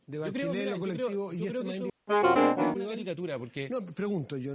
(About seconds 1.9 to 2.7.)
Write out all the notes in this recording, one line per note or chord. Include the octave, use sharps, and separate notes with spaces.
G#3
F#2 C3 C4 F4 F#4
B2 G#3 A#3 C4 D4
D#3 E3 F#3 A#3 B3 D4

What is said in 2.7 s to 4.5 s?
una caricatura, porque... No, pregunto yo.